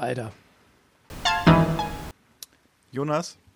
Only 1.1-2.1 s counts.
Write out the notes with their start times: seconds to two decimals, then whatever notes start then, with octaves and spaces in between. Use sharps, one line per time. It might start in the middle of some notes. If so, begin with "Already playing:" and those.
1.25 F5 A5 C6 G#6
1.46 G#1 E2 D#3 E3 D4 D#7
1.79 G#5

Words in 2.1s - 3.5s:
Jonas,